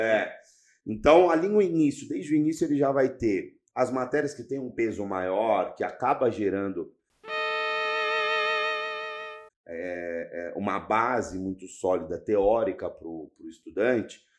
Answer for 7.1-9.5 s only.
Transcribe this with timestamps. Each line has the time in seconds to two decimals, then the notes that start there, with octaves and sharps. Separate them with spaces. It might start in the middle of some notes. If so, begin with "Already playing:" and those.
7.28 A4 D#5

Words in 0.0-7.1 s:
É. Então, ali no início, desde o início, ele já vai ter as matérias que têm um peso maior, que acaba gerando